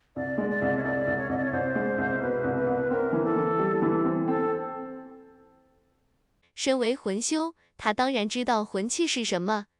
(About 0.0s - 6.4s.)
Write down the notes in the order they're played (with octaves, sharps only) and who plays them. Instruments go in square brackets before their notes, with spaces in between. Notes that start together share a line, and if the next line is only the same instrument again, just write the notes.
[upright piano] C2 [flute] D5
[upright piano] G#3
[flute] D5
[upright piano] C2
[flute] C#5
[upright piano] C2 [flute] D5
[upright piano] C2
[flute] C#5
[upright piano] C2 [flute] D#5
[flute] D5
C#5
[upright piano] C2 [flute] C5
[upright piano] G#3
C2
[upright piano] B2 [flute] B4
[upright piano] C2
[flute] B4
[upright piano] C2
[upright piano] C4 [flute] A#4
[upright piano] E3
[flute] A4
[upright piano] E3
G3
E3
C4
[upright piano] C4 [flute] A4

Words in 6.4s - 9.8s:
身为魂修，他当然知道魂器是什么。